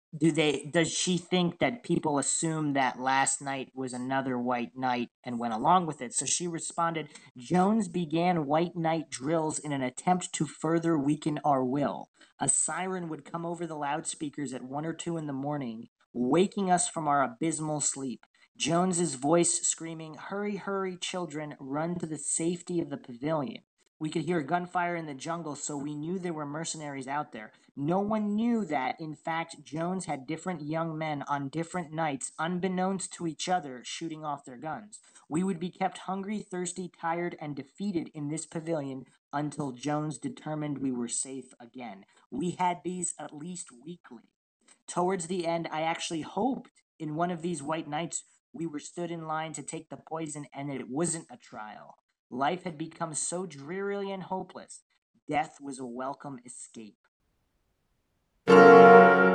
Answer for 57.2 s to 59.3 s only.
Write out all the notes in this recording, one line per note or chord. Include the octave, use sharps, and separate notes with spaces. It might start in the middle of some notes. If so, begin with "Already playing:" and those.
B1 C#3 F#3 C#4 F4 A4 A#4 F6